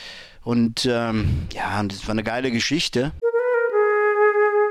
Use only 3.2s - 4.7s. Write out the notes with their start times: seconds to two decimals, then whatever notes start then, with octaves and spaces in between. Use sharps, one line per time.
3.22 A#4
3.33 A#4
3.39 B4
3.54 A#4
3.71 G#4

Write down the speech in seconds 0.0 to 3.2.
und ähm, ja, das war eine geile Geschichte.